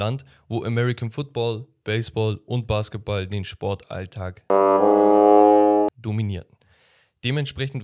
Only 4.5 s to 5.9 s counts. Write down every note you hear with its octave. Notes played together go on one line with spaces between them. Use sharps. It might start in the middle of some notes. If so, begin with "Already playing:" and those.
Already playing: G2
G#2